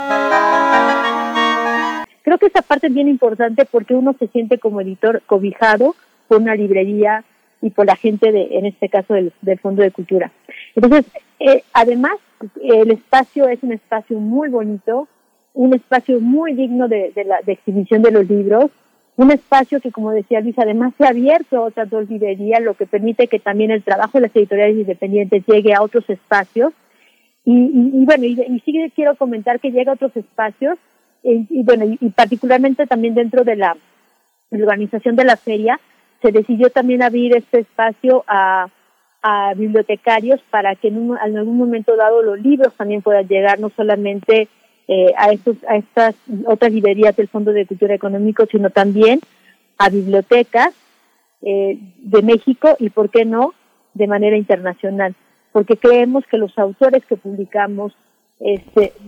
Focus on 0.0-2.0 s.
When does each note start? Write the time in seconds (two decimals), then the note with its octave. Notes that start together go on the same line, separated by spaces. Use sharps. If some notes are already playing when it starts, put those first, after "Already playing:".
Already playing: C#4
0.09 G#3 E5 G#5
0.30 E4 D#5 G5
0.51 C#4 E5 G#5
0.72 A#3 G5 A#5
0.88 G#5 B5
0.93 A#3
1.03 A#5 C#6
1.14 D#4
1.35 A#3 A#5 C#6
1.56 A#3
1.65 G#5
1.73 A#5
1.77 D#4 B5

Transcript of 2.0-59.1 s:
Creo que esa parte es bien importante porque uno se siente como editor cobijado por una librería y por la gente de, en este caso del, Fondo de Cultura. Entonces, eh, además, el espacio es un espacio muy bonito, un espacio muy digno de, la de exhibición de los libros, un espacio que, como decía Luis, además se ha abierto a otras dos librerías, lo que permite que también el trabajo de las editoriales independientes llegue a otros espacios. Y, bueno, y, sí quiero comentar que llega a otros espacios, y, bueno, y, particularmente también dentro de la organización de la feria, se decidió también abrir este espacio a, bibliotecarios para que en, algún momento dado los libros también puedan llegar no solamente eh, a, estos, a estas otras librerías del Fondo de Cultura Económico, sino también a bibliotecas eh, de México y, ¿por qué no?, de manera internacional. Porque creemos que los autores que publicamos, este,